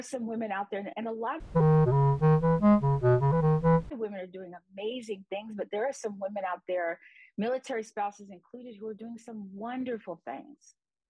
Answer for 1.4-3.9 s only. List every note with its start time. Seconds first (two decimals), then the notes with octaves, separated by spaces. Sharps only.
1.55 E3
1.61 D#3
1.86 B2
1.91 C#3
2.21 D#3
2.41 E3
2.61 G#3
2.81 C#3
3.01 B2
3.21 C#3
3.32 E3
3.42 D#3
3.62 E3